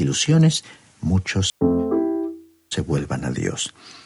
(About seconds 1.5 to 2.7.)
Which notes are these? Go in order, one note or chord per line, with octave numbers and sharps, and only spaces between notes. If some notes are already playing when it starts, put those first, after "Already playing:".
F2 A3 C4
E4 G4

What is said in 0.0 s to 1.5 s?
ilusiones, muchos